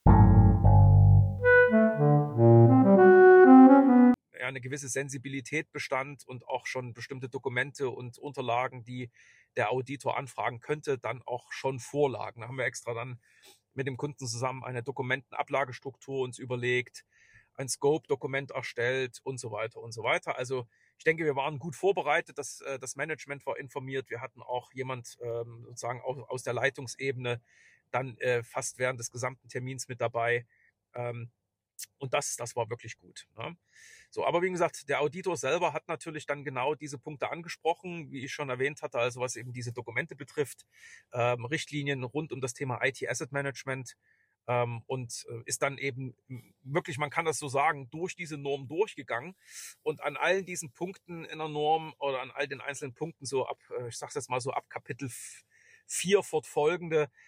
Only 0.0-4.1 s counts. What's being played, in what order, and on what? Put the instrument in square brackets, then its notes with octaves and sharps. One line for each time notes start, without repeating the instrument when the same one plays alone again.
[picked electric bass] G#1 F#2 A2
G1
[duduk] B4
A3
D3
A#2
C4
G3
F#4
C4
C#4
B3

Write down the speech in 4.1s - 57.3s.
eine gewisse Sensibilität bestand und auch schon bestimmte Dokumente und Unterlagen, die der Auditor anfragen könnte, dann auch schon vorlagen. Da haben wir extra dann mit dem Kunden zusammen eine Dokumentenablagestruktur uns überlegt, ein Scope-Dokument erstellt und so weiter und so weiter. Also ich denke, wir waren gut vorbereitet, das, äh, das Management war informiert. Wir hatten auch jemand ähm, sozusagen aus, der Leitungsebene dann äh, fast während des gesamten Termins mit dabei. Ähm, und das, das war wirklich gut. Ne? So, aber wie gesagt, der Auditor selber hat natürlich dann genau diese Punkte angesprochen, wie ich schon erwähnt hatte, also was eben diese Dokumente betrifft, ähm, Richtlinien rund um das Thema IT Asset Management, ähm, und äh, ist dann eben wirklich, man kann das so sagen, durch diese Norm durchgegangen und an allen diesen Punkten in der Norm oder an all den einzelnen Punkten so ab, äh, ich sag's jetzt mal so ab Kapitel vier fortfolgende